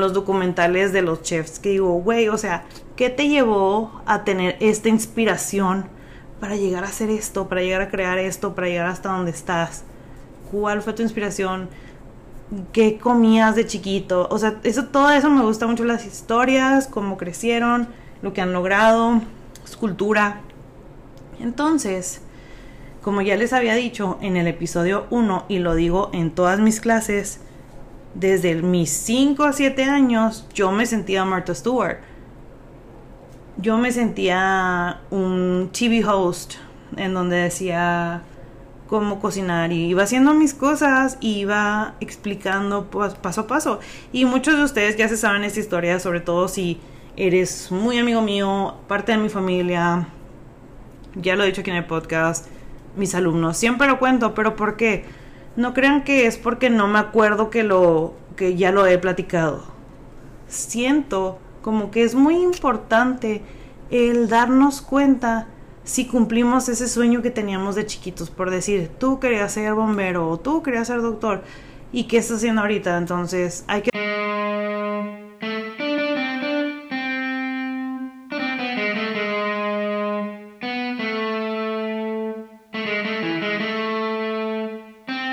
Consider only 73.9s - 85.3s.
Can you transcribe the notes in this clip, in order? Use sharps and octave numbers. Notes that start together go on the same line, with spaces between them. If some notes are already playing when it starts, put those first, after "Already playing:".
G#3
A3
D4
D4
C4
D4
C4
D4
C4
B3
G#3
A3
G#3
B3
A3
A3
G#3
A3
E3
G#3
A3
C4